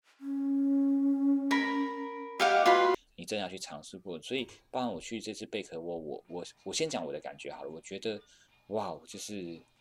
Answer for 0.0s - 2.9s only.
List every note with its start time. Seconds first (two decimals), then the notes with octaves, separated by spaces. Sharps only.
0.21 C#4
1.51 A#4 B5
2.40 G4 D#5 F5 F#5
2.66 F4 F#4 B4 C6